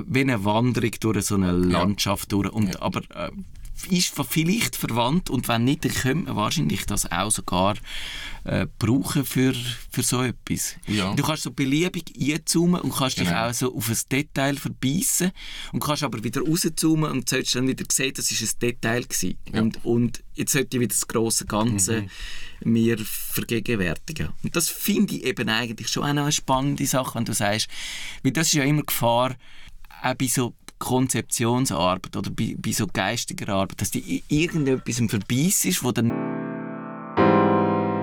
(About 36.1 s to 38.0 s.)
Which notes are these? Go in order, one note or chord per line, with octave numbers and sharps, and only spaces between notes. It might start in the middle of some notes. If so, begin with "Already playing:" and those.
Already playing: C3 E3 A3 D4
G#2 E3 G3 C4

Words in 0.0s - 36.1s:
äh, wie eine Wanderung durch so eine Landschaft durch. Und, Ja. Aber äh, ist vielleicht verwandt und wenn nicht, dann könnte man wahrscheinlich das auch sogar äh, brauchen für, für so etwas. Ja. Du kannst so beliebig einzoomen und kannst dich Genau. auch so auf ein Detail verbeissen und kannst aber wieder rauszoomen und sollst dann wieder sehen, das ist ein Detail gewesen. Ja. Und, und jetzt sollte ich wieder das grosse Ganze Mhm. mir vergegenwärtigen. Und das finde ich eben eigentlich schon auch eine spannende Sache, wenn du sagst, weil das ist ja immer Gefahr, auch bei so Konzeptionsarbeit oder bei, bei so geistiger Arbeit, dass die irgendetwas im Verbeiss ist, wo dann